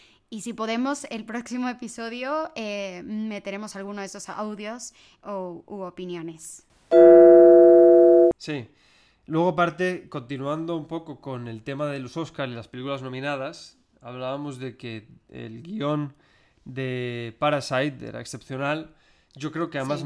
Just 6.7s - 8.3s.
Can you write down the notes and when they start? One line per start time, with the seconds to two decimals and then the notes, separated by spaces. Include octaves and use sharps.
6.91 F4 B4 E5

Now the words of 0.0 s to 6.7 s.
y si podemos, el próximo episodio eh, meteremos alguno de esos audios o, u opiniones.